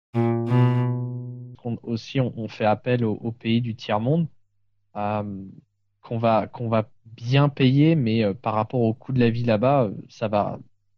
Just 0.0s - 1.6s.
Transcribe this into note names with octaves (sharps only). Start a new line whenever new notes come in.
A#2
B2